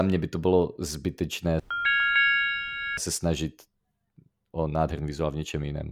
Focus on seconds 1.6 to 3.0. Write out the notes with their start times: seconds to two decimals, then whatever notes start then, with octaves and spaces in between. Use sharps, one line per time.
1.71 F6
1.85 G#6 C#7 F7
2.00 F6
2.16 G#6 C#7 F7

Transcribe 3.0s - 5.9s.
se snažit o nádherný vizuál v něčem jiném.